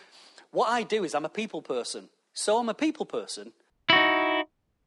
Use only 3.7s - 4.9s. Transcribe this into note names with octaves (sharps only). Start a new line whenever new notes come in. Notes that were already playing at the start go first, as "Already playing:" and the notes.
D#4 E4 F#4